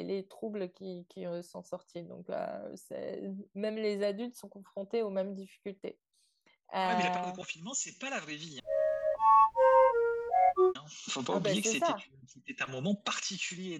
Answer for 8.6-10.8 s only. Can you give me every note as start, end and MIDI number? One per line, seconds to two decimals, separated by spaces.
8.68 9.14 73
8.68 9.14 75
9.16 9.43 81
9.16 9.43 85
9.57 9.90 72
9.57 9.90 82
9.91 10.29 70
10.31 10.49 73
10.31 10.49 77
10.31 10.49 78
10.56 10.67 66
10.56 10.67 86